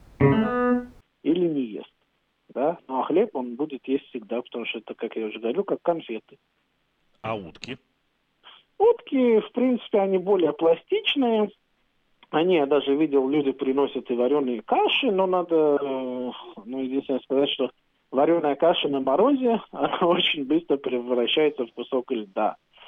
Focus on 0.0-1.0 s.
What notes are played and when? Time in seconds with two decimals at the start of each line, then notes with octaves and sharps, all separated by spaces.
0.21 C#3
0.32 A3
0.43 B3